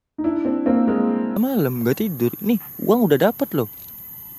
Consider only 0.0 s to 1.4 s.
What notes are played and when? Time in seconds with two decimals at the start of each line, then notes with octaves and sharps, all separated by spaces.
0.18 D#4
0.24 D4 E4
0.45 C4 D4
0.66 A#3 C4
0.87 G#3 A#3